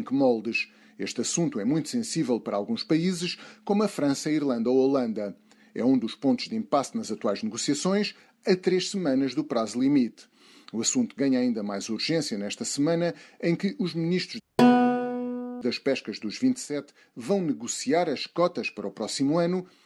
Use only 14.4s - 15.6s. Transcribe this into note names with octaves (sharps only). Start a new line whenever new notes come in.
B3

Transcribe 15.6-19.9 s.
das pescas dos 27 vão negociar as cotas para o próximo ano